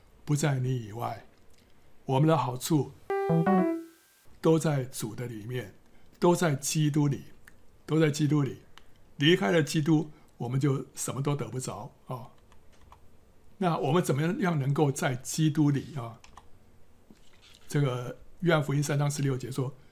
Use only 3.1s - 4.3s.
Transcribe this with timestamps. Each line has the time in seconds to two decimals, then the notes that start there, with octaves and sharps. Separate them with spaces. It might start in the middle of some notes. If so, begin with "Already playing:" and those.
Already playing: G4
3.29 E3
3.46 G3 F#4
3.55 F#3
3.58 E4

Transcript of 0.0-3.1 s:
不在你以外。我们的好处